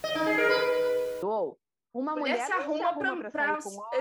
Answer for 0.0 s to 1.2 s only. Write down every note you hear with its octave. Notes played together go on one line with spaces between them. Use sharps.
D#5
D#4
G#4
A#4
B4